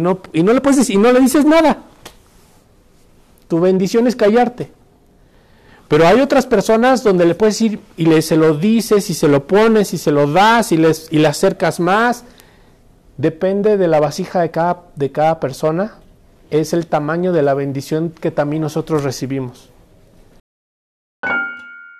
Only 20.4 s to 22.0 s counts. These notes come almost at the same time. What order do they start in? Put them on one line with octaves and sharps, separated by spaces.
F#6 C#7 F6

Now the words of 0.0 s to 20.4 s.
no, y no le puedes y no le dices nada. Tu bendición es callarte. Pero hay otras personas donde le puedes ir y le, se lo dices y se lo pones y se lo das y, les, y le acercas más. Depende de la vasija de cada, de cada persona. Es el tamaño de la bendición que también nosotros recibimos.